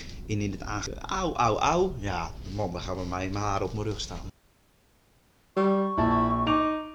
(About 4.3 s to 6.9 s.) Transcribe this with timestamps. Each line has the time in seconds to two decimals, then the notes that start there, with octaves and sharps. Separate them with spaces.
5.57 G3 C#6
5.97 A#1 E4 A5
6.47 D#4 D6 F7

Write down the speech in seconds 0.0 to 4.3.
in, in het aange... Auw, auw, auw. Ja, man, dan gaan bij mij mijn haren op mijn rug staan.